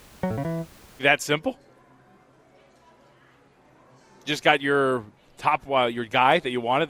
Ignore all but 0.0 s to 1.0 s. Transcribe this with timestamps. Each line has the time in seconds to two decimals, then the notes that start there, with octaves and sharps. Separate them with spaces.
0.23 F#3
0.30 A2
0.38 C#3
0.45 E3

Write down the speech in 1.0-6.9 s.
that simple? Just got your top uh, your guy that you wanted